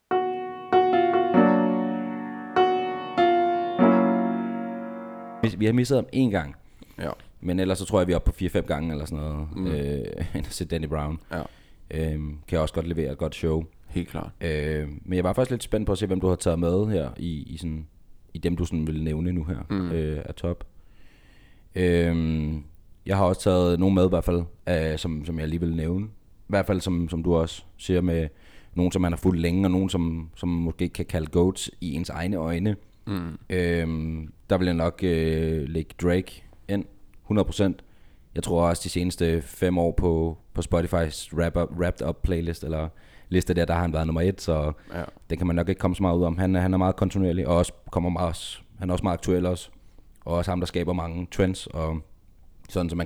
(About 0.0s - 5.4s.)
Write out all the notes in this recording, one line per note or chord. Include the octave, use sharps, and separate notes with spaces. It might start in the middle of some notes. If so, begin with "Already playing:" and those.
F#4
F#4
F4
F#4
F#3 A#3 D4
F#4
F4
F#3 A#3 C#4 E4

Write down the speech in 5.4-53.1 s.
mis, vi har misset ham én gang. Ja, Men ellers så tror jeg, vi er oppe på 4-5 gange eller sådan noget. Mm. Øh, end at se Danny Brown. ja, Øh, kan også godt levere et godt show. helt klart. Øh, men jeg var faktisk lidt spændt på at se, hvem du har taget med her i, i, sådan, i dem, du sådan vil nævne nu her mm. øh, af top. Øh, jeg har også taget nogen med i hvert fald, øh, som, som jeg lige vil nævne. I hvert fald som, som du også siger med nogen, som man har fulgt længe, og nogen, som, som måske kan kalde goats i ens egne øjne. Mm. Øh, der vil jeg nok øh, lægge Drake ind, 100%. Jeg tror også de seneste fem år på, på Spotify's wrap up, Wrapped Up playlist, eller liste der, der har han været nummer et, så Ja. den kan man nok ikke komme så meget ud om. Han, han er meget kontinuerlig, og også kommer meget, også- han er også meget aktuel også. Og også ham, der skaber mange trends, og sådan, så man